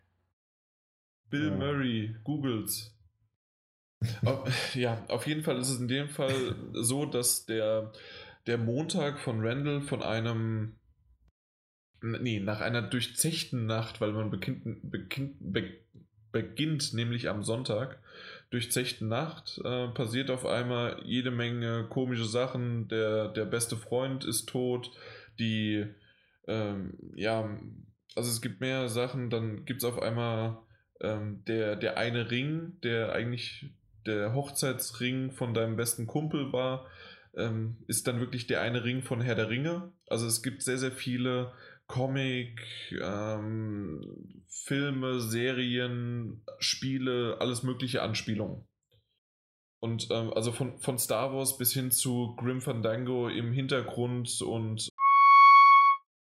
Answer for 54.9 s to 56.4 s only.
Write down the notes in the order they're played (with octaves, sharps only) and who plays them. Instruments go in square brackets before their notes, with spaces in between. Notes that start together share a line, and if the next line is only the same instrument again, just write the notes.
[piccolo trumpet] C#6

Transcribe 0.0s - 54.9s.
Bill Ja. Murray, Googles. Ja, auf jeden Fall ist es in dem Fall so, dass der, der Montag von Randall von einem. Nee, nach einer durchzechten Nacht, weil man beginnt, beginnt, be, beginnt nämlich am Sonntag, durchzechten Nacht, äh, passiert auf einmal jede Menge komische Sachen. Der, der beste Freund ist tot, die, ähm, ja, also es gibt mehr Sachen, dann gibt es auf einmal ähm, der, der eine Ring, der eigentlich der Hochzeitsring von deinem besten Kumpel war, ähm, ist dann wirklich der eine Ring von Herr der Ringe. Also es gibt sehr, sehr viele Comic, ähm, Filme, Serien, Spiele, alles mögliche Anspielungen. Und ähm, also von, von Star Wars bis hin zu Grim Fandango im Hintergrund und